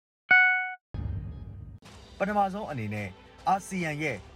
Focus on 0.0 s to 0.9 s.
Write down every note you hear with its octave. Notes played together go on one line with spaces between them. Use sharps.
F#5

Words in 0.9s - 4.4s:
ပထမဆုံးအနေနဲ့အာဆီယံရဲ့